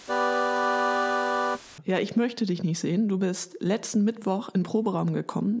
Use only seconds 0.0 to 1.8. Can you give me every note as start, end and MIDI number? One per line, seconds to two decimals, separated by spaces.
0.09 1.54 59
0.09 1.54 67
0.09 1.54 71
0.09 1.54 74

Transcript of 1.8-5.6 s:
Ja, ich möchte dich nicht sehen. Du bist letzten Mittwoch in den Proberaum gekommen.